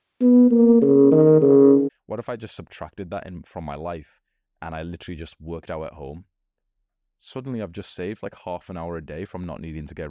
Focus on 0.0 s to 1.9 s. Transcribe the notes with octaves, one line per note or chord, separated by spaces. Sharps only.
B3
A#3
C#3
D#3
C#3